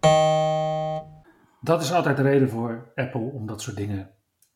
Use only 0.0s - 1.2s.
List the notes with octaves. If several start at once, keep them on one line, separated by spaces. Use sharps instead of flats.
D#3